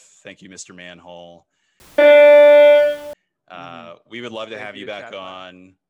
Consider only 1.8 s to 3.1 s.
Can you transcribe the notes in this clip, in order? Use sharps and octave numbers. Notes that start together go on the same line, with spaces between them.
D4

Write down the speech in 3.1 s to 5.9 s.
Uh, We would love to Thank have you you, back Chatbot. on.